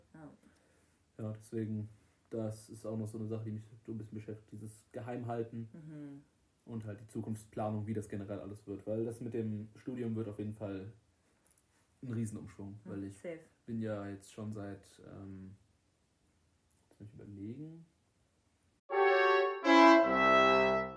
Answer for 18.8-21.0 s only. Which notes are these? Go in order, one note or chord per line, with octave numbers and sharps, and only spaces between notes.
F#4 G4 A4 C#5
C#4 E4 C5
C2 E5